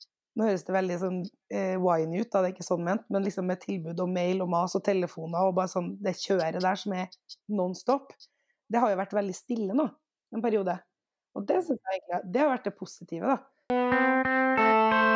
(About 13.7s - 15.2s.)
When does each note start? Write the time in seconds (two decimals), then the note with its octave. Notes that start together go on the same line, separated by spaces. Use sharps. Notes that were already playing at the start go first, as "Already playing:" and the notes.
Already playing: B3
13.92 C4
14.25 C4
14.57 A3 A4
14.92 C5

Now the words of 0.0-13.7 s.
Nå høres det veldig sånn eh, wine ut, da, det er ikke sånn ment, men liksom med tilbud og mail og mas og telefoner og bare sånn det kjøret der som er non stop, det har jo vært veldig stille nå en periode. Og det synes jeg egentlig det har vært det positive, da.